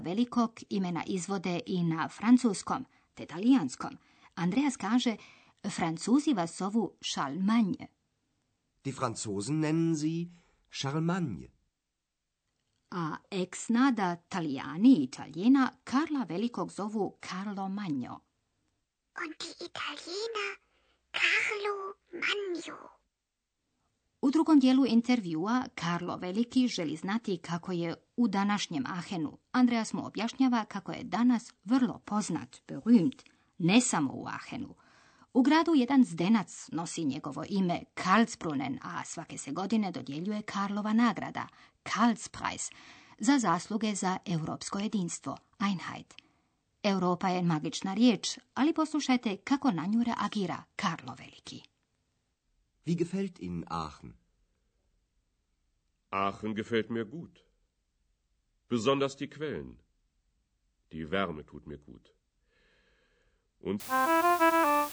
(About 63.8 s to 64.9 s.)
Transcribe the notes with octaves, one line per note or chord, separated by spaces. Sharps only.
C4
E4
F4
E4
E4
D4